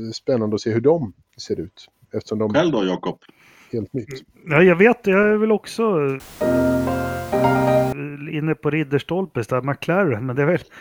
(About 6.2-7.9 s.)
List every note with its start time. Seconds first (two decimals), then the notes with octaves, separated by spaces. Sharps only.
6.41 F2 C3 F3 A#3 A#4 D#5
6.87 C5 F5
7.32 C2 C3 G3 A#3 D#5 G5
7.44 F5 A#5
7.55 D#5 G5
7.67 D#5 G5